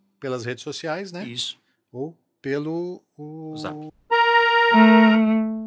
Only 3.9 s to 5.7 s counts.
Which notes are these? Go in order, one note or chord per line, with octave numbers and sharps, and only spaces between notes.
A#4 A#5
A3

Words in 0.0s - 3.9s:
pelas redes sociais, né? Isso. Ou pelo o zap.